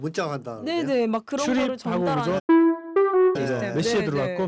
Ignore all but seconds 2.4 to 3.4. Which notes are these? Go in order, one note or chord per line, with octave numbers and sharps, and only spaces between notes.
E4
G4
F#4